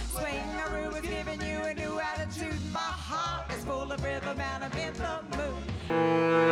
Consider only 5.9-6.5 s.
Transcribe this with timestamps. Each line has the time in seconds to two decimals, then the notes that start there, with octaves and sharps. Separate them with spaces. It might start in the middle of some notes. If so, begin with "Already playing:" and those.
Already playing: A#2 E3
6.34 A#2